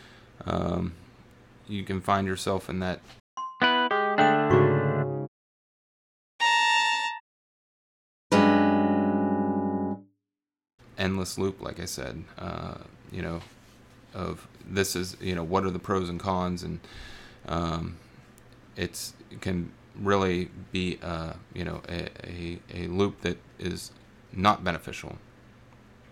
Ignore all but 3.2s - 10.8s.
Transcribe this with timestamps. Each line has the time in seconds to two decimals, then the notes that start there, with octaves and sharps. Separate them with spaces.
3.37 C6
3.62 B3 E4 B4
3.91 G#3 G4
4.18 D3 A3 D4 G5 D#6
4.50 G#2 C#3 F#4 C#6 D6
6.40 A5 A#5
8.32 G2 F#3 G#3 C#4 B4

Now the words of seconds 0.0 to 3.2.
Um, you can find yourself in that